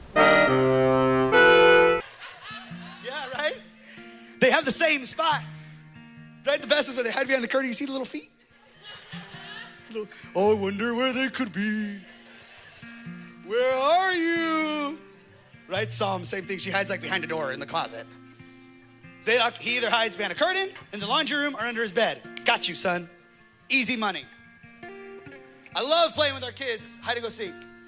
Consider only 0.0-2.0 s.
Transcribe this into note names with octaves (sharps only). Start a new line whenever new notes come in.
D#3 G3 A#3 D4 A#4 D#5
C3
F3 G4 A4 B4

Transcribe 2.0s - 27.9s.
Yeah, right? They have the same spots. Right? The best is when they hide behind the curtain, you see the little feet. Little, I wonder where they could be. Where are you? Right? Psalm, same thing. She hides like behind a door in the closet. Zadok, he either hides behind a curtain, in the laundry room, or under his bed. Got you, son. Easy money. I love playing with our kids, hide and go seek,